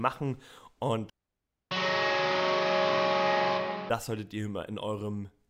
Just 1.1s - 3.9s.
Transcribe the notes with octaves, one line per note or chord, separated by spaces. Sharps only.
F#3 G#3